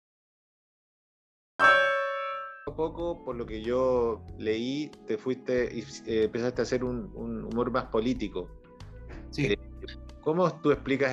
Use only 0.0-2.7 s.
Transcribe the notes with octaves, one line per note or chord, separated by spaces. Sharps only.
C#5 D5 C#6 E6 G6